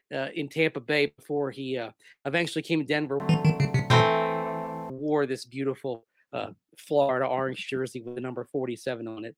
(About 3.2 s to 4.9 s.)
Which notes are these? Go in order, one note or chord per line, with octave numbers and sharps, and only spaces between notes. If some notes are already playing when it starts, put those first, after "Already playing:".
Already playing: D3 F#3 A3 C4
E3
D#3
C#3
C3
B2 E3 A3 C4